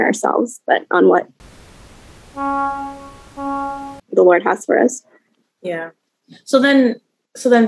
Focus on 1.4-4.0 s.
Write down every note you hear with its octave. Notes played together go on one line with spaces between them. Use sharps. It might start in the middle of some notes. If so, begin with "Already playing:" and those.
C#4
C#4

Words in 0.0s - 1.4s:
ourselves but on what